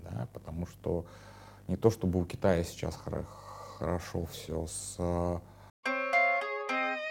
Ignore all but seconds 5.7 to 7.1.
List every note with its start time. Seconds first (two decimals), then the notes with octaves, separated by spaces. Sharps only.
5.86 C4 C#5
6.13 F4
6.41 G#4
6.69 C4 D#5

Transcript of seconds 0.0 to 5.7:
да, потому что не то чтобы у Китая сейчас хоро хорошо все с э,